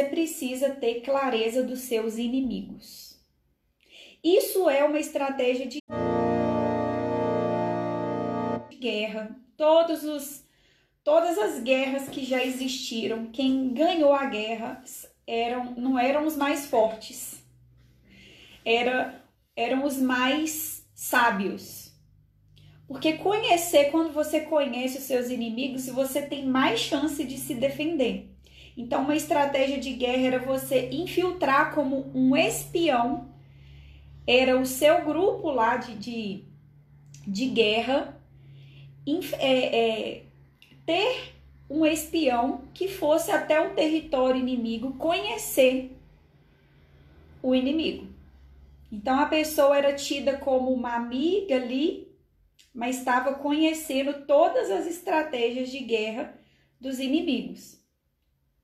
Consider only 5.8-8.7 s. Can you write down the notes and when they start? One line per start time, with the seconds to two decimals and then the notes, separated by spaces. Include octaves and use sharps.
5.90 F2 A#2 A#3 D4 D#5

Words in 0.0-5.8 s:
precisa ter clareza dos seus inimigos. Isso é uma estratégia de